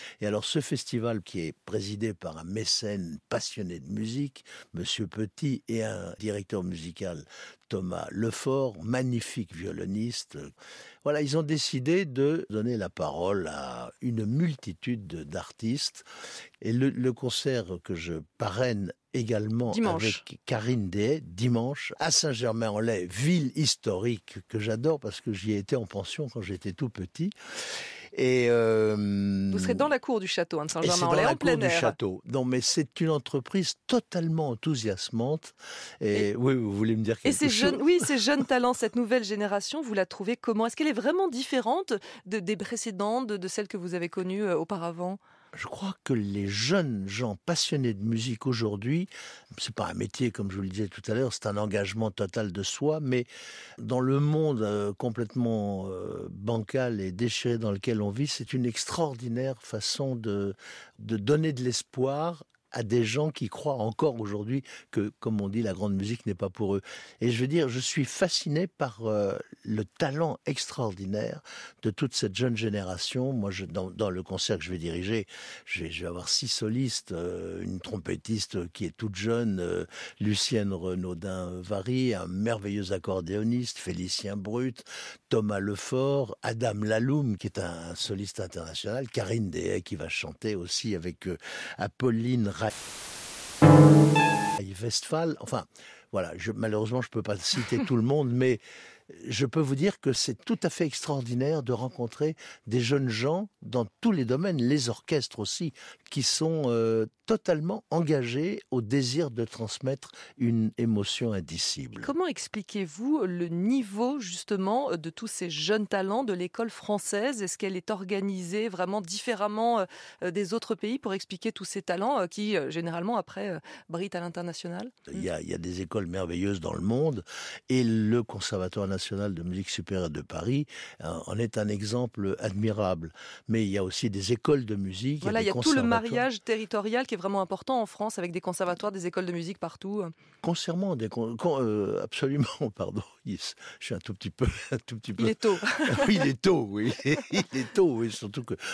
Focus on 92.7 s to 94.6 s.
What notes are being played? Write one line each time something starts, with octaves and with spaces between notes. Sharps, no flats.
G#2 D3 E3
G#5 A5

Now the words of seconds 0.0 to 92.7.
Et alors ce festival qui est présidé par un mécène passionné de musique, Monsieur Petit, et un directeur musical, Thomas Lefort, magnifique violoniste, voilà, ils ont décidé de donner la parole à une multitude d'artistes. Et le, le concert que je parraine également avec Karine Day, dimanche, à Saint-Germain-en-Laye, ville historique que j'adore parce que j'y ai été en pension quand j'étais tout petit. Et euh, vous serez dans la cour du château hein, de Saint-Germain-en-Laye en plein air. du château. Non, mais c'est une entreprise totalement enthousiasmante. Et, oui, vous voulez me dire quelque et ces chose jeunes, Oui, ces jeunes talents, cette nouvelle génération, vous la trouvez comment? Est-ce qu'elle est vraiment différente de, des précédentes, de, de celles que vous avez connues euh, auparavant? Je crois que les jeunes gens passionnés de musique aujourd'hui, c'est pas un métier comme je vous le disais tout à l'heure, c'est un engagement total de soi, mais dans le monde euh, complètement euh, bancal et déchiré dans lequel on vit, c'est une extraordinaire façon de de donner de l'espoir à des gens qui croient encore aujourd'hui que, comme on dit, la grande musique n'est pas pour eux. Et je veux dire, je suis fasciné par euh, le talent extraordinaire de toute cette jeune génération. Moi, je, dans, dans le concert que je vais diriger, je vais, je vais avoir six solistes, euh, une trompettiste qui est toute jeune, euh, Lucienne Renaudin-Vary, un merveilleux accordéoniste, Félicien Brut, Thomas Lefort, Adam Laloum, qui est un soliste international, Karine Dehay, qui va chanter aussi avec Apolline